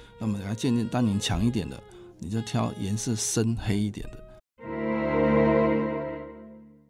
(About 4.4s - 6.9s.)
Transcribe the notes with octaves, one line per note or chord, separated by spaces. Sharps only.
D2 E4 A#4 C5